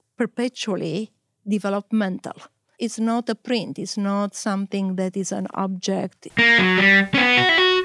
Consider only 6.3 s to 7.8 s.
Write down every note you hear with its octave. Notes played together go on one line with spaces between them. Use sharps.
A#3
F#3
G3
C#4
B3
F#4
E4
F#4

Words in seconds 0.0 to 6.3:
perpetually developmental it's not a print. It's not something that is an object.